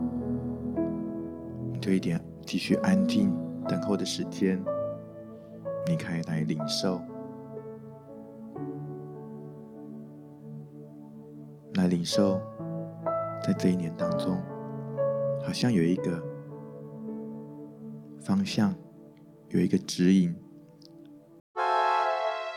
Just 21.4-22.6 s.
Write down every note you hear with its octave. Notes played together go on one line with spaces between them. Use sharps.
F#4 A4 C5 E5 F5 G#5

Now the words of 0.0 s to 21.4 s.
就一点继续安静等候的时间，你可以来领受，来领受，在这一年当中，好像有一个方向，有一个指引，